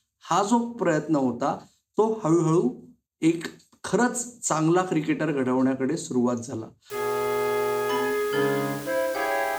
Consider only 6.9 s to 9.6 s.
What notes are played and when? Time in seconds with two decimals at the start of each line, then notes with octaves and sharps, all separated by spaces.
6.91 B2 G#4
7.89 C4 A5 B5
8.33 C#3 G#3 D4 A#4
8.86 E4 C5
9.15 E4 G4 G#4 C#5 F5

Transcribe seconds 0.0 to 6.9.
हा जो प्रयत्न होता तो हळूहळू एक खरंच चांगला क्रिकेटर घडवण्याकडे सुरुवात झाला.